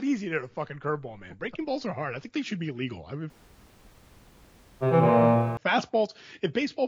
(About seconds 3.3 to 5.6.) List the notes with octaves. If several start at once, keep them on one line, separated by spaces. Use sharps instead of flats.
C3
E3
A#2